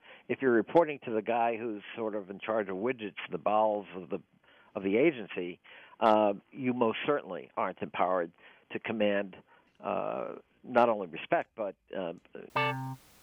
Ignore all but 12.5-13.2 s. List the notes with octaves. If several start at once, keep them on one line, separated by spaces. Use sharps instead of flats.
C3 A4 D5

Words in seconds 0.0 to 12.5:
If you're reporting to the guy who's sort of in charge of widgets, the bowels of the of the agency, uh, you most certainly aren't empowered to command uh, not only respect but uh,